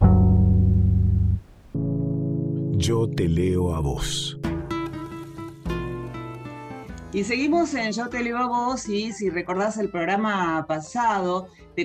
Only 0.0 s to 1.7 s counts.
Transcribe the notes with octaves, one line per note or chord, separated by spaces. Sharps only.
G1 D2 G2 F#3